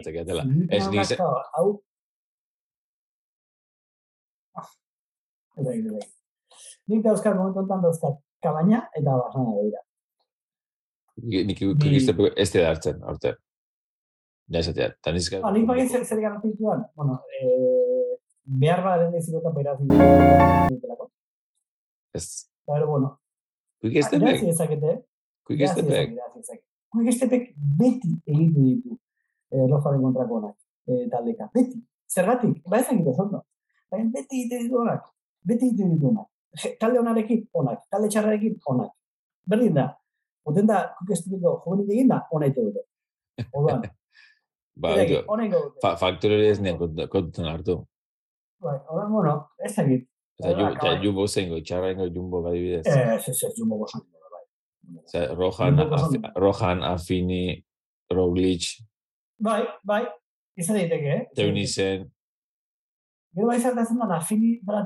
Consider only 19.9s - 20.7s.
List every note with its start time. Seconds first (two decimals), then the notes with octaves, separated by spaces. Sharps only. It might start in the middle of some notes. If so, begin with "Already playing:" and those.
Already playing: F2 D3 G#3
19.99 C#5 F5
20.19 C#5 F5
20.40 A5 C#6